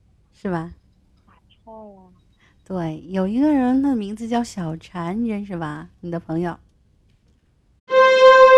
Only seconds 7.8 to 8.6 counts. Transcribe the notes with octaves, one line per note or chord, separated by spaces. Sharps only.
C5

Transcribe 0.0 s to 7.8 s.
是吧？打错了，对，有一个人，他的名字叫小婵，认识吧？你的朋友。